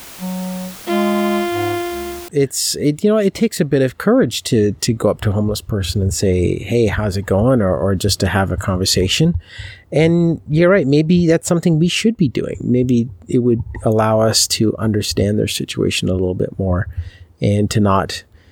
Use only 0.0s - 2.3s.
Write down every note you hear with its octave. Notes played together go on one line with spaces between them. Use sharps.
F#3
G#3 F4
G#2
C#2